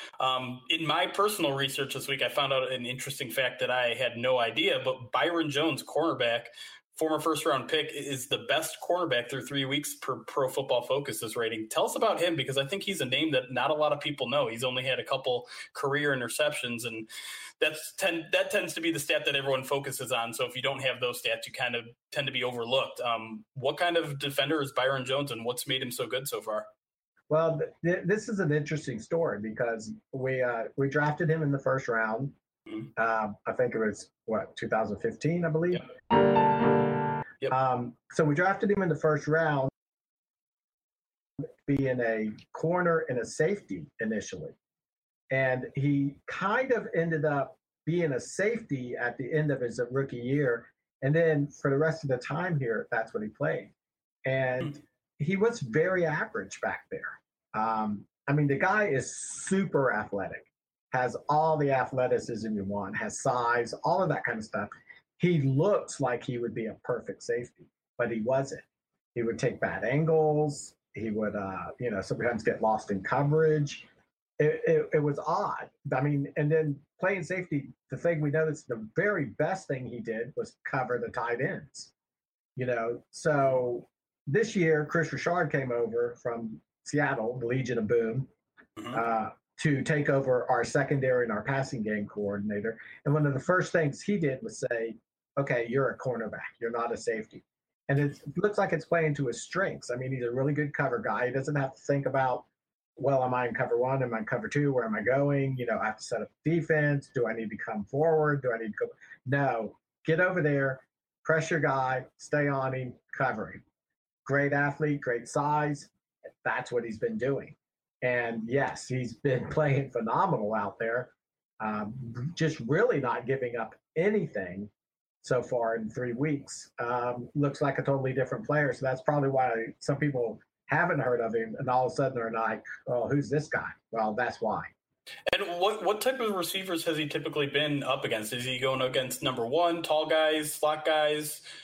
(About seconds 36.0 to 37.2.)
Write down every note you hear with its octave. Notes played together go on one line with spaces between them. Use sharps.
D3 G3 A#3 A#5
A5
D3 G3 A#3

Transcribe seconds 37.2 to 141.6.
Yep. Um, so we drafted him in the first round, being a corner and a safety initially. And he kind of ended up being a safety at the end of his rookie year. And then for the rest of the time here, that's what he played. And mm-hmm. he was very average back there. Um, I mean, the guy is super athletic, has all the athleticism you want, has size, all of that kind of stuff he looks like he would be a perfect safety, but he wasn't. He would take bad angles. He would, uh, you know, sometimes get lost in coverage. It, it, it, was odd. I mean, and then playing safety, the thing we noticed, the very best thing he did was cover the tight ends. You know, so this year, Kris Richard came over from Seattle, the Legion of Boom, mm-hmm. uh, to take over our secondary and our passing game coordinator. And one of the first things he did was say, okay, you're a cornerback, you're not a safety. And it looks like it's playing to his strengths. I mean, he's a really good cover guy. He doesn't have to think about, well, am I in cover one? Am I in cover two? Where am I going? You know, I have to set up defense. Do I need to come forward? Do I need to go? No, get over there, pressure guy, stay on him, cover him. Great athlete, great size. That's what he's been doing. And yes, he's been playing phenomenal out there. Um, just really not giving up anything so far in three weeks. Um, looks like a totally different player. So that's probably why some people haven't heard of him, and all of a sudden they're like, "Oh, who's this guy?" Well, that's why. And what what type of receivers has he typically been up against? Is he going against number one, tall guys, slot guys?